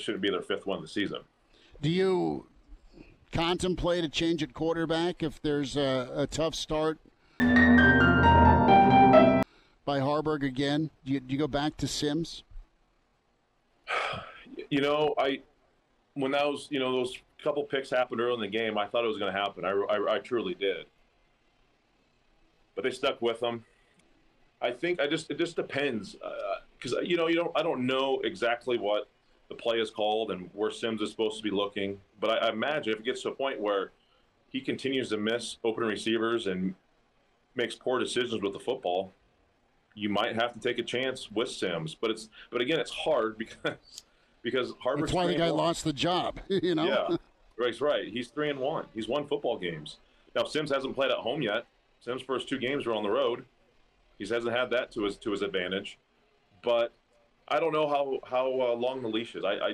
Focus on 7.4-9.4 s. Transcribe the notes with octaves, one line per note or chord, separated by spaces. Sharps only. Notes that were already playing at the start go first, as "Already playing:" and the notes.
Already playing: E2 A6
E2
A#6
E2
G6
C3
F3 F6
E1
A#5
E1
A5
E1
G3 G5
C3
G5
C3
E5
G3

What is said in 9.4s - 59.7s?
by Haarberg again? Do you, do you go back to Sims? You know, I when those you know those couple picks happened early in the game, I thought it was going to happen. I, I, I truly did but they stuck with them. I think I just it just depends because uh, you know you don't I don't know exactly what the play is called and where Sims is supposed to be looking, but I, I imagine if it gets to a point where he continues to miss open receivers and makes poor decisions with the football, you might have to take a chance with Sims. But it's but again, it's hard because because Harvard. That's why the guy lost the job. You know. Yeah, Greg's right. He's three and one. He's won football games. Now Sims hasn't played at home yet. Sims' first two games were on the road. He hasn't had that to his to his advantage, but I don't know how how uh, long the leash is. I, I